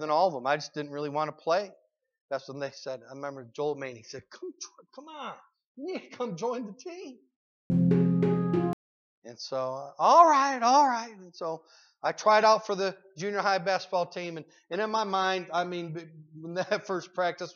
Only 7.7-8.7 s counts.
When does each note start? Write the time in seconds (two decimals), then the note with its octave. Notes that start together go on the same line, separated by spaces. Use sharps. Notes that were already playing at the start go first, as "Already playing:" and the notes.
Already playing: C3 F3 G#3 C4
7.91 G#4
8.23 G#4
8.54 F4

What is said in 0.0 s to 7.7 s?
than all of them. I just didn't really want to play. That's when they said. I remember Joel Maney said, "Come, come on, you need to come join the team."